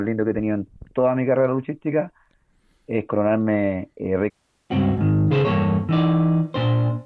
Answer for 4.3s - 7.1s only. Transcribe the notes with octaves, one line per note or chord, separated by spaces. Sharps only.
C#2 G2 C4 F#4
G#2 D#3
C#3 G#4 A4 C5
E2 G2 A#2 A#3 A4 C#5
E3 D#4 D5
A#2 D4 C5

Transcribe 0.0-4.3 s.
lindo que he tenido en toda mi carrera luchística es coronarme eh, rey